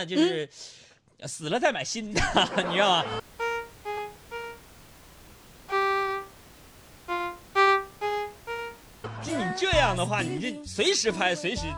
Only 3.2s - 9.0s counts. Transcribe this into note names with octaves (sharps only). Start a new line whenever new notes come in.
A#4
G#4
A#4
G4
F4
G4
G#4
A#4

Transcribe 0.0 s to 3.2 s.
就是、死了再买新的，你知道吗？